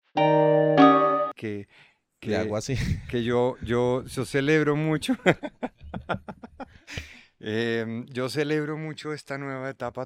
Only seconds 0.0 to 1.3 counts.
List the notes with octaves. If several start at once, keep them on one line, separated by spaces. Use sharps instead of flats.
D#3 D5 G5 A#5
C#4 G4 F#5 C#6 D#6